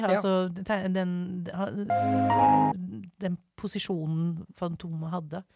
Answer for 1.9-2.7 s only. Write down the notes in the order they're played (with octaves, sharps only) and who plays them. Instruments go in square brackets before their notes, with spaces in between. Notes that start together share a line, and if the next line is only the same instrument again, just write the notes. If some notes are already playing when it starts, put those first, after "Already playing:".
Already playing: [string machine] G#2 G#3 C4 [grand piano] F5
[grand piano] A#5
[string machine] D#3 C4 [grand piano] G#5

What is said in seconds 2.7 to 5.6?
den posisjonen fan- Fantomet hadde.